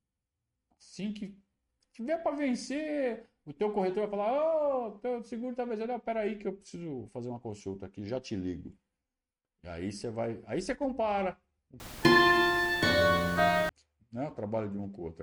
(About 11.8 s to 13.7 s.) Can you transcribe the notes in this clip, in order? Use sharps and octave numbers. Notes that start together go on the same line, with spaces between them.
F4 A5 C6
F2 F#4 D5 C#6
D#4 D#5 F5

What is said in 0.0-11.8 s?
Assim que tiver para vencer, o teu corretor vai falar: Ô, oh, teu seguro está vencendo. Espera aí que eu preciso fazer uma consulta aqui, já te ligo. E aí você vai. Aí você compara